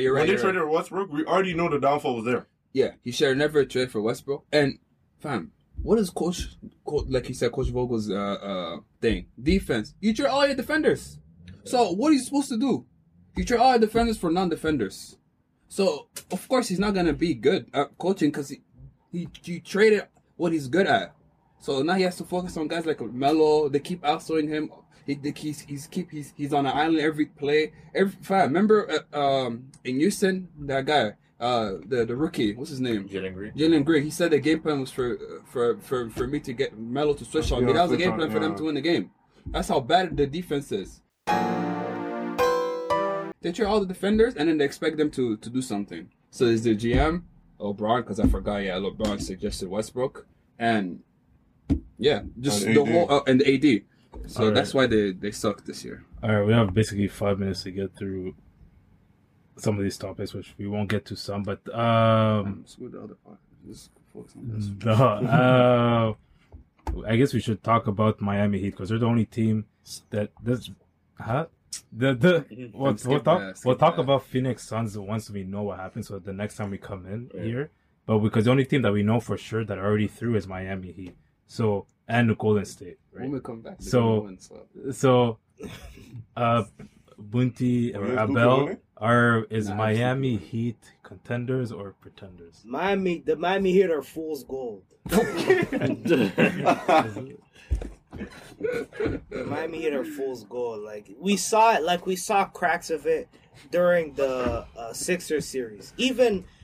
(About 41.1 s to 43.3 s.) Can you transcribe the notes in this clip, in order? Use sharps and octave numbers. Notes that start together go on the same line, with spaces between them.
A2 C#3 F3 F#3 A#3 D4 G#5
F#3 E4 B4 G5 C6
E3 G3 D5 B5